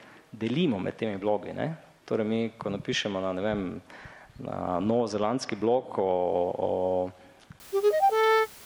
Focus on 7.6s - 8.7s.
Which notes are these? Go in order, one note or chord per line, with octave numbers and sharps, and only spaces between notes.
G4
G#4
D#5
G5
A4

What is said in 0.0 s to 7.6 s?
delimo med temi blogi. Ne? Torej mi, ko napišemo na, ne vem, na novozelandski blog o, o, o